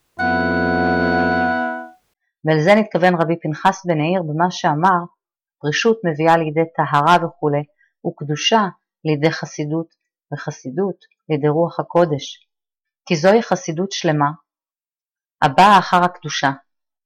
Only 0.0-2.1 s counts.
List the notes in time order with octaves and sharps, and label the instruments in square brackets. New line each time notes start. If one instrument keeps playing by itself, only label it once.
[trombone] F2 [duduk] B3 [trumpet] E4 [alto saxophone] F#5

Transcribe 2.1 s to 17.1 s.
ואל זה נתכוון רבי פנחס בן העיר במה שאמר, פרישות מביאה לידי טהרה וכו', וקדושה לידי חסידות, וחסידות לידי רוח הקודש. כי זוהי חסידות שלמה, הבאה אחר הקדושה,